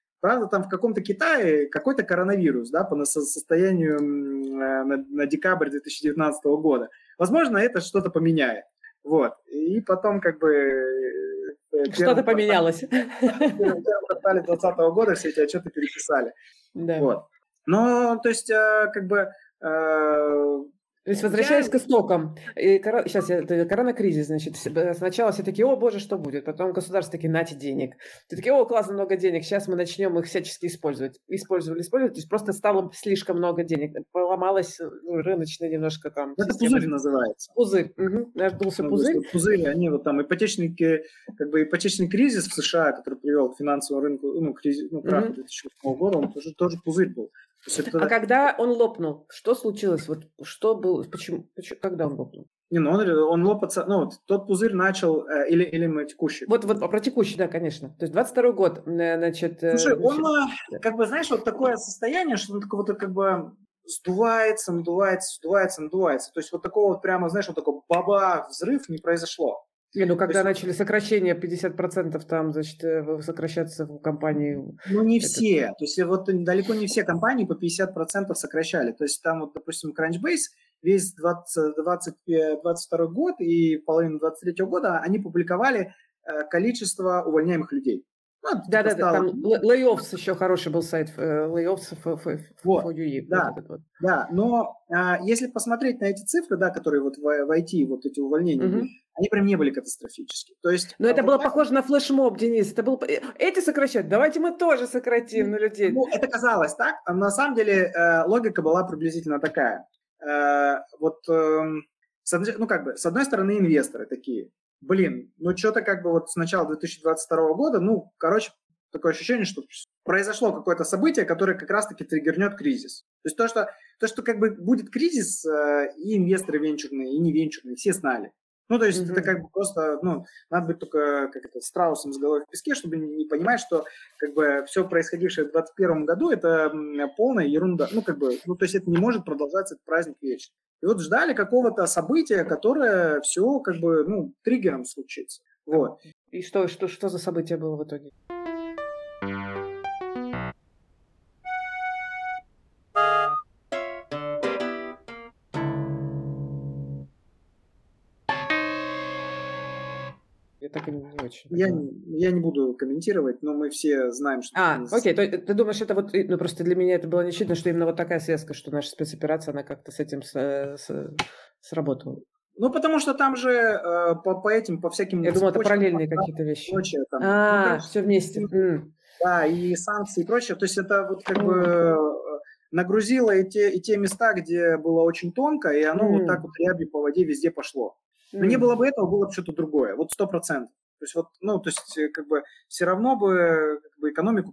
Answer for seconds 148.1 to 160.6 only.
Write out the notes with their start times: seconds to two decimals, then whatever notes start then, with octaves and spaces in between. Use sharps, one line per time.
148.30 F4
148.46 E4
148.78 D5
149.22 G2
149.56 G4
149.84 G5
150.01 F#4
150.15 B3
150.33 B1
151.45 F#5
152.96 D3 G#4 D#5 F5 D#6
153.72 F4 C#5 E5
154.11 D3
154.43 G3 G#3 A#3 C4 G4 B4
154.60 B3 E4 G4
155.08 A#3
155.54 C#2 D3 E4
158.29 D2 C3 C#5 A5
158.50 C2 D#4 C5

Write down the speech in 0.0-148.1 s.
правда, там в каком-то Китае какой-то коронавирус, да, по состоянию на, на декабрь 2019 года. Возможно, это что-то поменяет. Вот. И потом как бы... Что-то поменялось. В первом квартале 2020 года все эти отчеты переписали. Да. Вот. Но, то есть, как бы Э, то есть, возвращаясь я... к истокам, и, сейчас, это коронакризис, значит, сначала все такие, о, боже, что будет? Потом государство такие, нате денег. Ты такие, о, классно, много денег, сейчас мы начнем их всячески использовать. Использовали, использовали, то есть просто стало слишком много денег. Поломалась ну, рыночная немножко там. Это система. пузырь называется. Пузырь. Угу. Надулся пузырь. Пузырь, они вот там ипотечный, как бы ипотечный кризис в США, который привел к финансовому рынку, ну, кризис, ну, краху угу. 2008 года, он тоже, тоже пузырь был. Это... А когда он лопнул, что случилось? Вот что было, почему, почему когда он лопнул? Не, ну он, он лопаться, ну вот тот пузырь начал, э, или, или мы текущий? Вот, вот про текущий, да, конечно. То есть 22 год, э, значит... Э, Слушай, он, значит... как бы, знаешь, вот такое состояние, что он такой вот как бы сдувается, надувается, сдувается, надувается. То есть вот такого вот прямо, знаешь, вот такой баба взрыв не произошло. Не, ну когда есть, начали сокращение 50% там, значит, э, сокращаться в компании. Ну не это... все, то есть вот далеко не все компании по 50% сокращали. То есть там вот, допустим, Crunchbase весь 20, 20, 22 год и половину 23 года они публиковали э, количество увольняемых людей. Ну, да, да, да, там Layoffs еще хороший был сайт, э, Layoffs for, for, вот, for UE. Да, вот вот. да, но а, если посмотреть на эти цифры, да, которые вот в, в IT, вот эти увольнения, угу. Они прям не были катастрофические. То есть, но это вот было похоже на флешмоб, Денис. Это было... Э, эти сокращают, давайте мы тоже сократим на людей. Ну, это казалось так, а на самом деле э, логика была приблизительно такая. Э, вот, э, ну как бы, с одной стороны, инвесторы такие, блин, ну что-то как бы вот с начала 2022 года, ну, короче, такое ощущение, что произошло какое-то событие, которое как раз-таки триггернет кризис. То есть то, что, то, что как бы будет кризис, э, и инвесторы венчурные, и не венчурные, все знали. Ну, то есть mm-hmm. это как бы просто, ну, надо быть только как это, страусом с головой в песке, чтобы не понимать, что как бы все происходившее в 2021 году это полная ерунда. Ну, как бы, ну, то есть это не может продолжаться этот праздник вечно. И вот ждали какого-то события, которое все как бы, ну, триггером случится. Вот. И что, что, что за событие было в итоге?